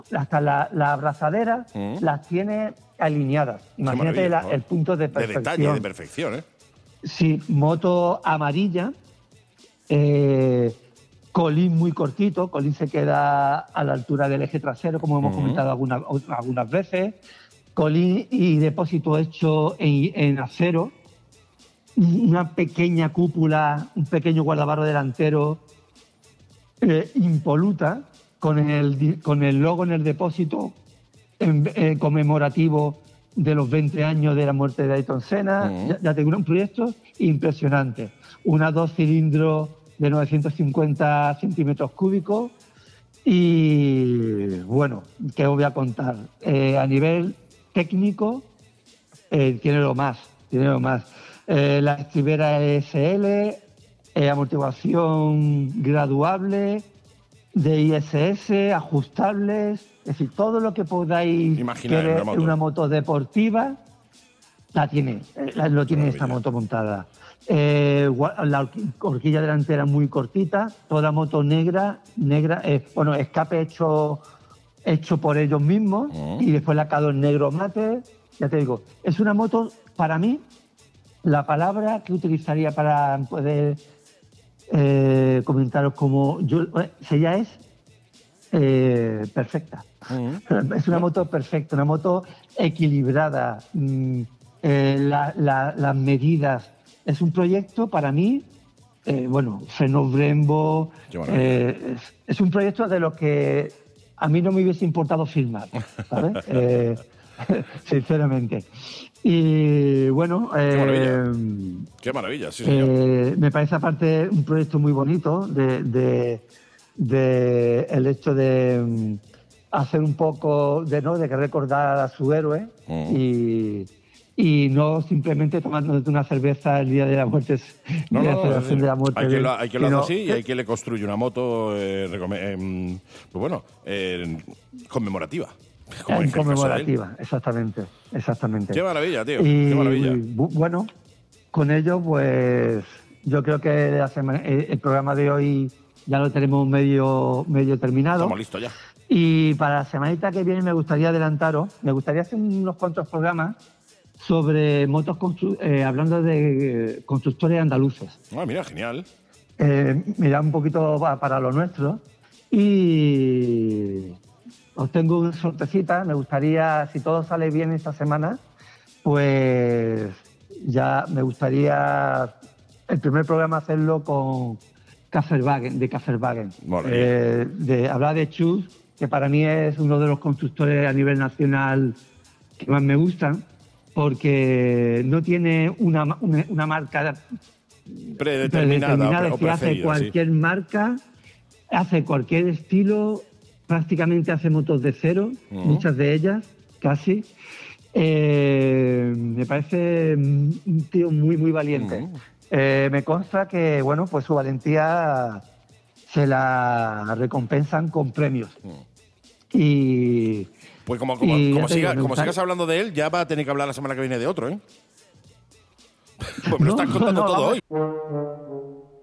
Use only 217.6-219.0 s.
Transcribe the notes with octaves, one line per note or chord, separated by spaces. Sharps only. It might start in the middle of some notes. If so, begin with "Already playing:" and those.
D#3
D3
C#3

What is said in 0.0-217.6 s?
hasta la, la abrazadera, Mm. las tiene alineadas. Imagínate el punto de De perfección. detalle, de perfección, ¿eh? Sí, moto amarilla, eh, colín muy cortito, colín se queda a la altura del eje trasero, como hemos Ujú. comentado algunas, algunas veces, colín y depósito hecho en, en acero, una pequeña cúpula, un pequeño guardabarro delantero eh, impoluta, con el, con el logo en el depósito en- eh, conmemorativo de los 20 años de la muerte de Ayrton Senna. Ya, ya te digo, un proyecto impresionante. Una dos cilindros de 950 centímetros cúbicos. Y bueno, ¿qué os voy a contar? Eh, a nivel técnico, eh, tiene lo más, tiene lo más. Eh, la estribera SL, eh, amortiguación graduable, de ISS, ajustables, es decir, todo lo que podáis Imaginar querer una moto. en una moto deportiva, la tiene, eh, la- lo tiene esta moto montada. Eh, la horqui- horquilla delantera muy cortita, toda moto negra, negra, eh, bueno, escape hecho, hecho por ellos mismos Mm. y después lacado en negro mate. Ya te digo, es una moto, para mí, la palabra que utilizaría para poder eh, comentaros como yo, eh, ella es eh, perfecta. Ujú. Es una moto perfecta, una moto equilibrada, mm, eh, la- la- las medidas. Es un proyecto para mí, eh, bueno, frenos Brembo, eh, es, es un proyecto de lo que a mí no me hubiese importado filmar, ¿sabes? Eh, sinceramente. Y bueno, maravilla. eh, Qué maravilla, sí, señor. eh, me parece aparte un proyecto muy bonito de, de- de el hecho de mm, hacer un poco de no de que recordar a su héroe Mm. y, y no simplemente tomándote una cerveza el día de la muerte No, no, no, de la muerte hay él, lo, hay que lo hace así y hay que le construye una moto, eh, em, pues bueno, eh, conmemorativa. Como en conmemorativa exactamente exactamente Qué maravilla, tío. Y Qué maravilla. bu- bueno, con ello, pues yo creo que la sema- el, programa de hoy ya lo tenemos medio, medio terminado. Estamos listos ya. Y para la semanita que viene me gustaría adelantaros, me gustaría hacer unos cuantos programas sobre motos, eh, hablando de eh, constructores andaluces. Ah, mira, genial. Eh, mira, un poquito pa- para lo nuestro. Y os tengo una sorpresita. Me gustaría, si todo sale bien esta semana, pues ya me gustaría el primer programa hacerlo con Kasserwagen, de Kasserwagen. Vale. Eh, de hablar de Chus, que para mí es uno de los constructores a nivel nacional que más me gustan, porque no tiene una, una, una marca Predeterminada, predeterminada, o, que hace sí. cualquier marca, hace cualquier estilo, prácticamente hace motos de cero, muchas de ellas, casi. Eh, me parece un tío muy, muy valiente. Eh, me consta que, bueno, pues su valentía se la recompensan con premios. Y Pues como, como, siga- digo, sigas hablando de él, ya va a tener que hablar la semana que viene de otro, ¿eh? Pues me lo estás contando todo hoy.